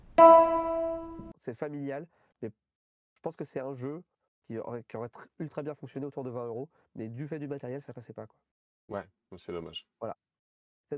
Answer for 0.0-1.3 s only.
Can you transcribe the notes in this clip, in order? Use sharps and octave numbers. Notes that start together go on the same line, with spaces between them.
E4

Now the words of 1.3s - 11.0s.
c'est familial, mais je pense que c'est un jeu qui aurait, qui aurait tr- ultra bien fonctionné autour de 20 euros, mais du fait du matériel, ça passait pas. quoi. Ouais, c'est dommage. C'est